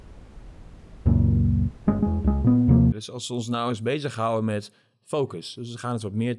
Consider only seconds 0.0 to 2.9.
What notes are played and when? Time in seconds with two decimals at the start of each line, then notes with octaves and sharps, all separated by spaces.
1.06 C#2 F#2 A#2
1.87 G1 G#3 C#4
2.02 E2 G#3
2.24 C#2 G#3
2.44 A#2 B3
2.68 D#2 C3 F3 A#3